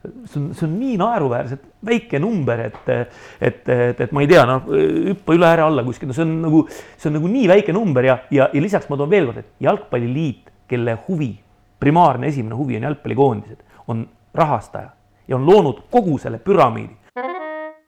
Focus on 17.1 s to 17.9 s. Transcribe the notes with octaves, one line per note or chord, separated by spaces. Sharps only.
B3
C4
F4
F#4
D#4